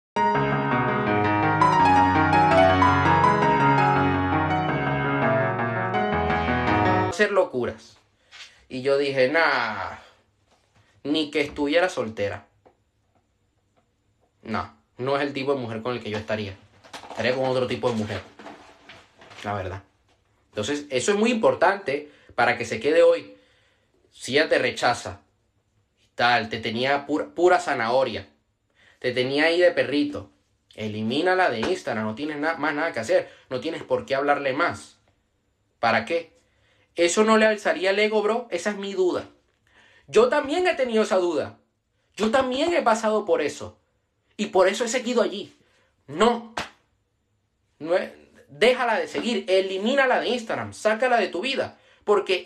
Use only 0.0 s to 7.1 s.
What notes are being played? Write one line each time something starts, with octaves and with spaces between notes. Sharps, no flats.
G#3 A#5
C#2
C#2
B2
G#3
G#2
G#2
D#3
F#3 B5
A#5
F#2
G#5
F#2 A#5
D#3
F#3 G#5
F#2 E5
F#5
F#2
C#3 B5
E3 A#5
G#3 B5
C#2 A#5
C#3 A#5
F#3 G#5
F#2
F#2
D#3
F#3 F#5
C#2
C#2
C#3
A#2 E5
F#3
A#2
F#3
G#3 F#5
E2
E2
B2
G#2
F#3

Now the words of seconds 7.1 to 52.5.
hacer locuras. Y yo dije, nah. Ni que estuviera soltera. No no es el tipo de mujer con el que yo estaría. Estaría con otro tipo de mujer. La verdad. Entonces, eso es muy importante para que se quede hoy. Si ella te rechaza, tal, te tenía pura, zanahoria, te tenía ahí de perrito, elimínala de Instagram, no tienes más nada que hacer, no tienes por qué hablarle más. ¿Para qué? ¿Eso no le alzaría el ego, bro? Esa es mi duda. Yo también he tenido esa duda. Yo también he pasado por eso. Y por eso he seguido allí. No. no déjala de seguir, elimínala de Instagram, sácala de tu vida, porque